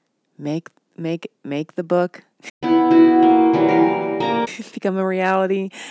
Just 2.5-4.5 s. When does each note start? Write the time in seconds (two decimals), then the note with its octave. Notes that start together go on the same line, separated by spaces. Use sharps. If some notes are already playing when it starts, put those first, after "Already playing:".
2.63 B3 E4
2.91 E4 F#4
3.23 A#3
3.53 E3 F#3 G3
3.69 A#4 F5
4.20 A#3 A#5 D6